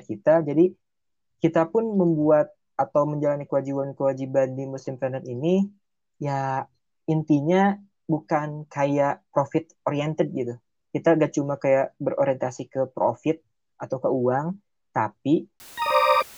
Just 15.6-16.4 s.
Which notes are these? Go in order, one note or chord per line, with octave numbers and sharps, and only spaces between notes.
C5 D5 A#5 D6 D#6